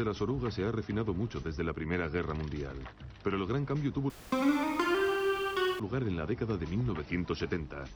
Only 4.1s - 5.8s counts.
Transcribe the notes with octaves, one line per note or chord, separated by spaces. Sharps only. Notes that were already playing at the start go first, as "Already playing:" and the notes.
C4
C#4
D4
D#4
F4
G4
F#4